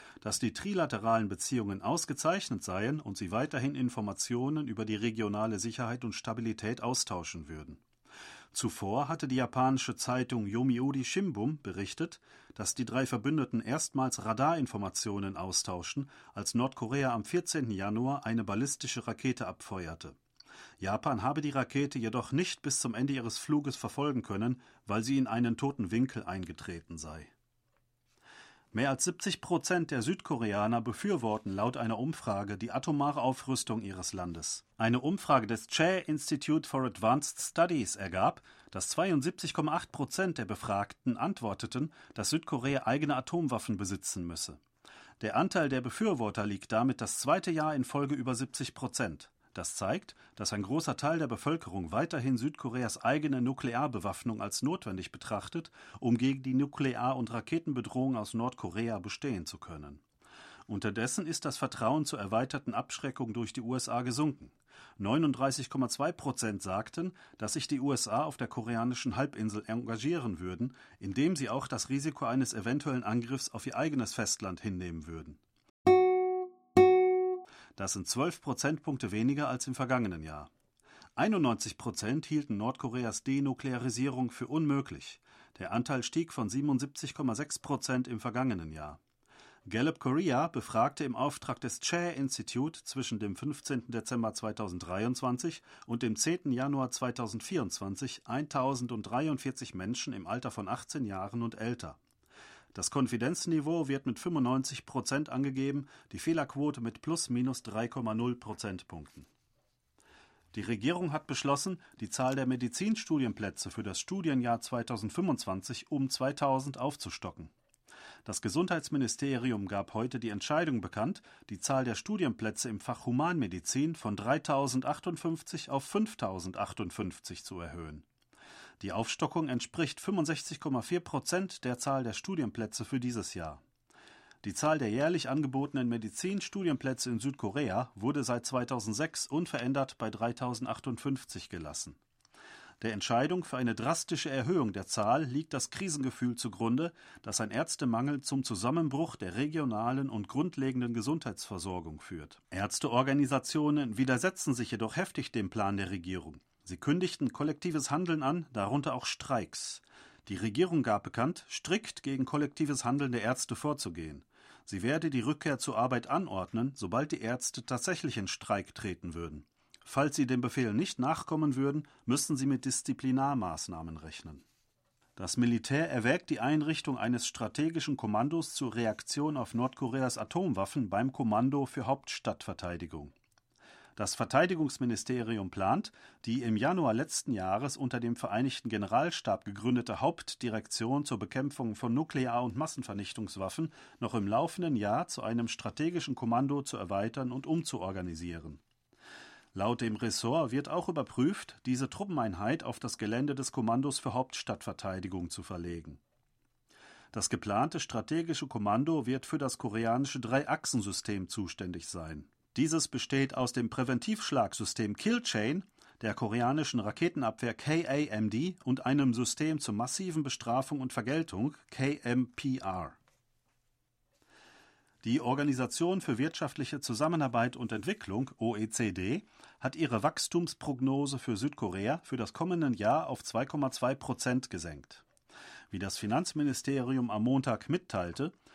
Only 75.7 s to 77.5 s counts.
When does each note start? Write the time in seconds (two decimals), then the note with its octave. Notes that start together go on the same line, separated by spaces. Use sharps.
75.87 F#4
76.77 F#4